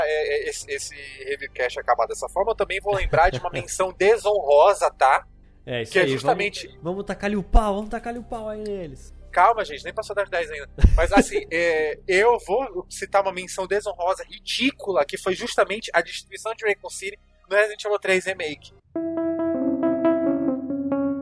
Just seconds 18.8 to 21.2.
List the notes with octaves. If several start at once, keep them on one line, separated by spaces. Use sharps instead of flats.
E4
E4
E4
C4
C#4
E4
E4
C#4
C4
C#4
C#4